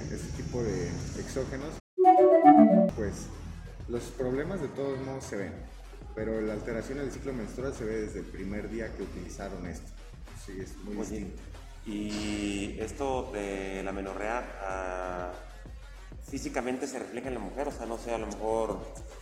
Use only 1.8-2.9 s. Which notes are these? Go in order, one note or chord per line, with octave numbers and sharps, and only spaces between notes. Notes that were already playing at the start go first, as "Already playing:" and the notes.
F#4
E4 F#5
F#4 D5
E4 E5
D4 F#5
A3 E5
F#3 D5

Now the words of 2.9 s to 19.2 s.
pues los problemas de todos modos se ven, pero la alteración del ciclo menstrual se ve desde el primer día que utilizaron esto. Sí, es muy distinto. Y esto de la menorrea ah, físicamente se refleja en la mujer, o sea, no sé, a lo mejor